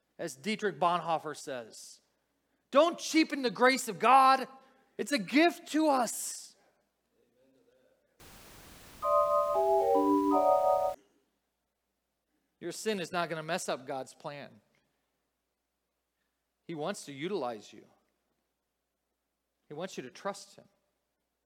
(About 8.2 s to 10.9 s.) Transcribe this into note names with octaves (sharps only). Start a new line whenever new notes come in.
D5 E5 C6 D#6
G4 E5 G#5
A#4 C#5 G5
D4 G4 B5
C#5 D5 E5 F#5 A#5 D#6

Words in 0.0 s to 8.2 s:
as Dietrich Bonhoeffer says. Don't cheapen the grace of God, it's a gift to us.